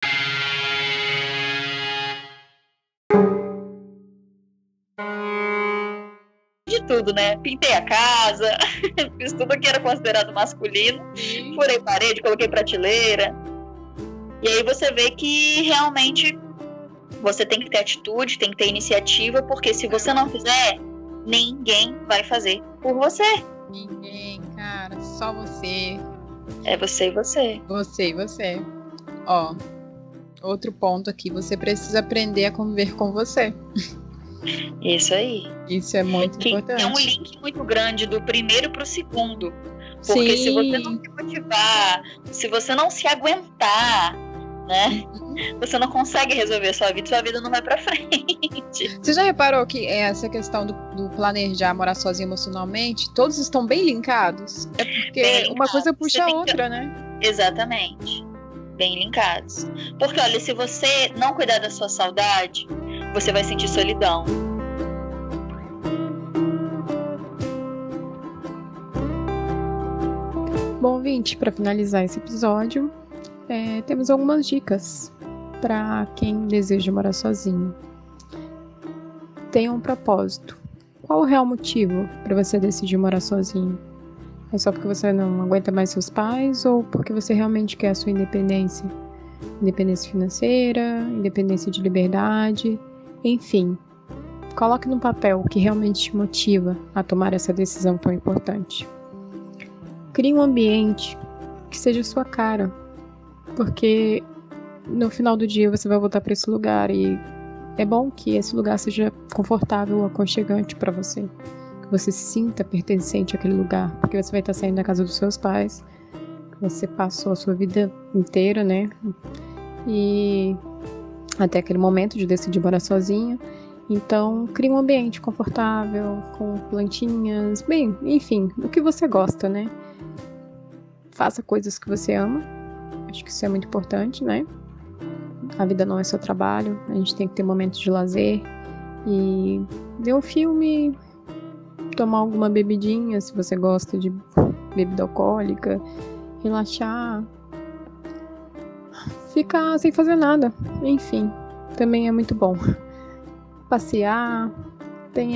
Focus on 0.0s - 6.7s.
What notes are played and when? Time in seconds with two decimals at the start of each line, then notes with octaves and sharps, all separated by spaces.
0.03 G#4 F5
3.10 G3 G#4
4.98 G3 G#3